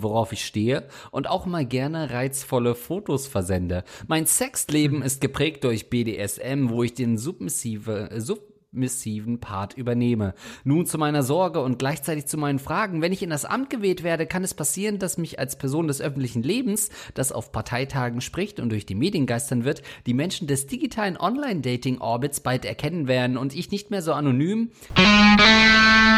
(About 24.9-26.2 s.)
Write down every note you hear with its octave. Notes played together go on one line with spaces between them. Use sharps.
F#3
G#3
G#3
A3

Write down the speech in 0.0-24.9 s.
worauf ich stehe und auch mal gerne reizvolle Fotos versende. Mein Sexleben ist geprägt durch BDSM, wo ich den submissive, äh, submissiven Part übernehme. Nun zu meiner Sorge und gleichzeitig zu meinen Fragen. Wenn ich in das Amt gewählt werde, kann es passieren, dass mich als Person des öffentlichen Lebens, das auf Parteitagen spricht und durch die Medien geistern wird, die Menschen des digitalen Online-Dating-Orbits bald erkennen werden und ich nicht mehr so anonym,